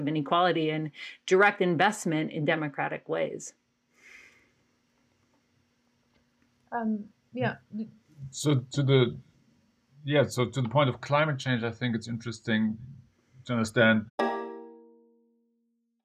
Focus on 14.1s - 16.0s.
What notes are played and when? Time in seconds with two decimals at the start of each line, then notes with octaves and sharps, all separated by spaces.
14.19 A#3 E4 G4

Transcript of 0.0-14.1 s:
of inequality and direct investment in democratic ways. Um, yeah. So to the yeah, so to the point of climate change, I think it's interesting to understand